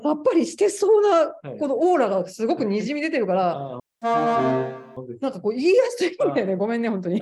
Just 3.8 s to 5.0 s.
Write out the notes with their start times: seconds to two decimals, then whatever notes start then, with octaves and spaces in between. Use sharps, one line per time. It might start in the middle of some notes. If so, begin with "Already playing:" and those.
4.03 A#3
4.14 D#3
4.25 A#3
4.35 C3